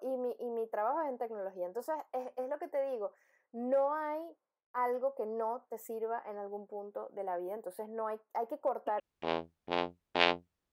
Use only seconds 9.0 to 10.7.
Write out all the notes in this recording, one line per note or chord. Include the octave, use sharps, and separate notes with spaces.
E2
F2
F2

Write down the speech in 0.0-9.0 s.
Y mi, y mi trabajo es en tecnología. Entonces, es, es lo que te digo, no hay algo que no te sirva en algún punto de la vida. Entonces no hay, hay que cortar.